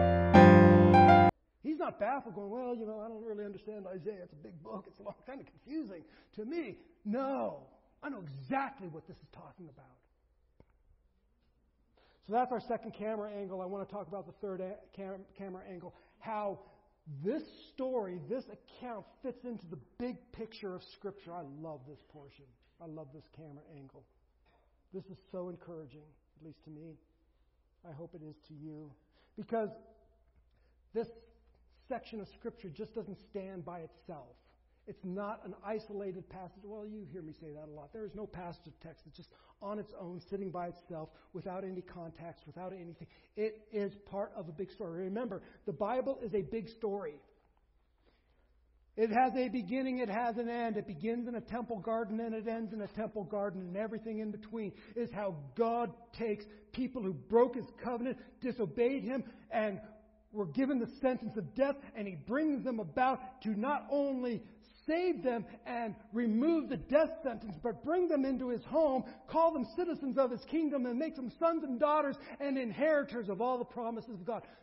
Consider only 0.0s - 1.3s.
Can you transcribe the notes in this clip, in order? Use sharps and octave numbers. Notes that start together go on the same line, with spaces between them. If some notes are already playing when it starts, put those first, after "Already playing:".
Already playing: F2 F3 D5 F5
G2 F3 G5
G5
F5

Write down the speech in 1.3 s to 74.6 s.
He's not baffled, going, Well, you know, I don't really understand Isaiah. It's a big book. It's a lot, kind of confusing to me. No. I know exactly what this is talking about. So that's our second camera angle. I want to talk about the third a- cam- camera angle how this story, this account fits into the big picture of Scripture. I love this portion. I love this camera angle. This is so encouraging, at least to me. I hope it is to you. Because this section of Scripture just doesn't stand by itself. It's not an isolated passage. Well, you hear me say that a lot. There is no passage of text that's just on its own, sitting by itself, without any context, without anything. It is part of a big story. Remember, the Bible is a big story. It has a beginning, it has an end. It begins in a temple garden and it ends in a temple garden, and everything in between is how God takes people who broke his covenant, disobeyed him, and were given the sentence of death, and he brings them about to not only save them and remove the death sentence, but bring them into his home, call them citizens of his kingdom, and make them sons and daughters and inheritors of all the promises of God.